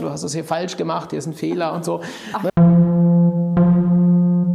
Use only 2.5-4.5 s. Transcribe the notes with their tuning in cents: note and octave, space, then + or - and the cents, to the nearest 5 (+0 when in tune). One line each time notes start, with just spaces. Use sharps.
F3 -25
F3 +15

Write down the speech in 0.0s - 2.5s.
du hast es hier falsch gemacht, hier ist ein Fehler und so. Ach, ne?